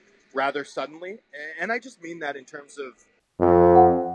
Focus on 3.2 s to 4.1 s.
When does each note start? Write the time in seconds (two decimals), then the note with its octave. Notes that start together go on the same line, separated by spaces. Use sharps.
3.40 F2
3.75 F#5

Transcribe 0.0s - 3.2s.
rather suddenly. And I just mean that in terms of